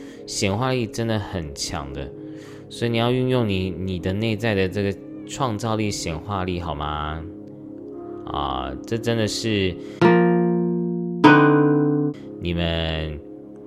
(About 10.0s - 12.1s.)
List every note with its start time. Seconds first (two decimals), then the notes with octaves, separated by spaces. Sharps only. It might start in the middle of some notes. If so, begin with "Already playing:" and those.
10.01 F3 A#3
11.24 D3 C4 D#4 B4